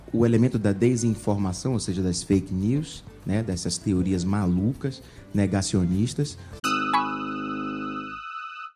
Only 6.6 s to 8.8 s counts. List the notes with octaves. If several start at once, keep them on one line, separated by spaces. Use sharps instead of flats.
G#1 D#6 E6 F#6
G#5 B5 C#6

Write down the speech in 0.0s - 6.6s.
o elemento da desinformação, ou seja, das fake news, né, dessas teorias malucas, negacionistas.